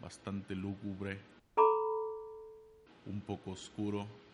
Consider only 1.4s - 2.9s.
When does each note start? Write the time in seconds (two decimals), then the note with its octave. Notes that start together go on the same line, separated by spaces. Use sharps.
1.57 A4 A#5 B5 D6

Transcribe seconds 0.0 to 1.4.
bastante lúgubre,